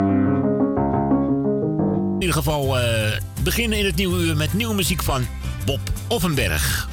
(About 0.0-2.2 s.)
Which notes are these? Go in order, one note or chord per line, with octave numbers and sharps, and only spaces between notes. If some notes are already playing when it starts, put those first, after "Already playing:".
Already playing: G2
C4
C#3
G#3
C#4
C#2
C#2
C#4
C#3
G#3
D#3
G1
G1